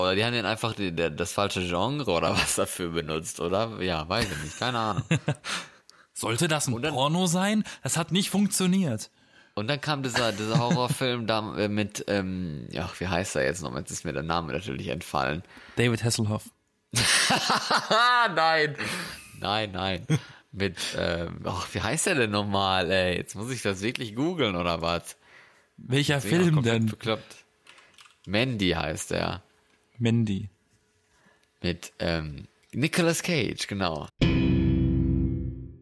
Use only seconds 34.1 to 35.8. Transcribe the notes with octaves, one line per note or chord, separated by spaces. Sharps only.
B1 F2 C3 E3